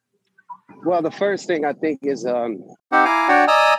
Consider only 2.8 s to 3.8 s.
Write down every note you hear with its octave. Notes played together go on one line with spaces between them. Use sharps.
C4 D#4 G4 C5 F#5
E4 F5 G#5 A#5 D6
D4 F#4 C#5 D5 F#5 G5
D5 D#5 G#5 A#5 D#6 E6